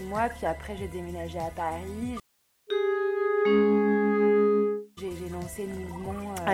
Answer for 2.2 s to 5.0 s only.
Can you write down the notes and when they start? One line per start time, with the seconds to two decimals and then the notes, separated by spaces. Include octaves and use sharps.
2.70 G4 G#4
3.45 G#3 C#4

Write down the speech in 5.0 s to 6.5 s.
j'ai lancé le mouvement euh, à